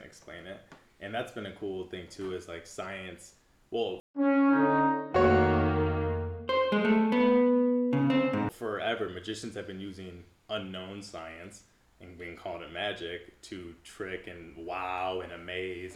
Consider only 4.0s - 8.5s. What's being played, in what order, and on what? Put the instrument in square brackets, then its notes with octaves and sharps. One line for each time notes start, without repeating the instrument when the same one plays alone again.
[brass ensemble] C#4
D3 C#4 D#4
[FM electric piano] F2 A3 [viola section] D#3 A#3 [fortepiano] F#4 C#5
[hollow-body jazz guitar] C5
G#3
A3
B3
C#3
C4
G#2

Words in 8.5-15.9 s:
forever magicians have been using unknown science and being called it magic to trick and wow and amaze